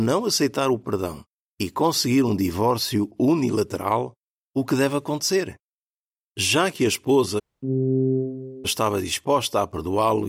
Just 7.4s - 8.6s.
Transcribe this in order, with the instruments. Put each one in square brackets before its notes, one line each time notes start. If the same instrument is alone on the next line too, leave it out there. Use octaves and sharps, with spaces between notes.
[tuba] C3